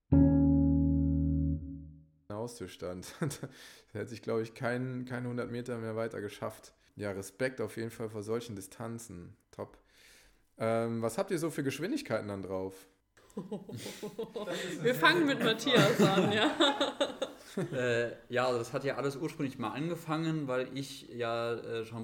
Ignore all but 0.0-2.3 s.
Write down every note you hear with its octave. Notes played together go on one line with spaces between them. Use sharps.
D#2 C#4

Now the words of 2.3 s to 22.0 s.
der Haustür stand. da hätte ich, glaube ich, keinen kein 100 Meter mehr weiter geschafft. Ja, Respekt auf jeden Fall vor solchen Distanzen. Top. Ähm, was habt ihr so für Geschwindigkeiten dann drauf? Wir fangen mit Matthias an, ja. äh, ja, also das hat ja alles ursprünglich mal angefangen, weil ich ja äh, schon